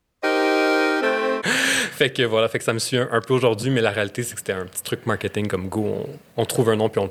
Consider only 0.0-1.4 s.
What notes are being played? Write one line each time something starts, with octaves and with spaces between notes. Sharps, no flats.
D#4 G4 A#4 C5 D#5
A3 C4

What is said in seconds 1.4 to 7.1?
Fait que voilà, fait que ça me suit un, peu aujourd'hui, mais la réalité, c'est que c'était un petit truc marketing comme go, on, trouve un nom puis on le